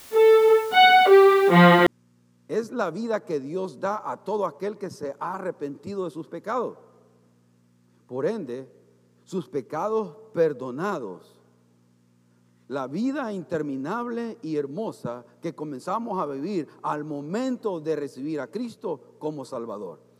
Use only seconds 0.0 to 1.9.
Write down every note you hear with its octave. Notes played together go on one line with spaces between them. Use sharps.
A4
F#5
G4
F3